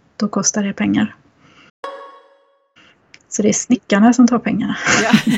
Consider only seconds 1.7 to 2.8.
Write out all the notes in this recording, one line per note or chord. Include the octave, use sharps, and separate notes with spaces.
C#5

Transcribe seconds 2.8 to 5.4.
Så det är snickarna som tar pengarna. Ja,